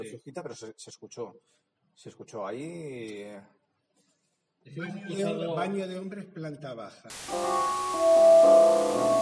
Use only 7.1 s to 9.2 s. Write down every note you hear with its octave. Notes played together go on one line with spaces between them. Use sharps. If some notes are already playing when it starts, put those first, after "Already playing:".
F3 G3 G4
F#4 G#4
E4
G#3 G4 D5 E5
D3 E3 F3 G#3
B2 A3 C#4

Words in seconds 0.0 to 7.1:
sí. flojita, pero se, se escuchó. Se escuchó ahí. Baño de, baño de hombres, planta baja.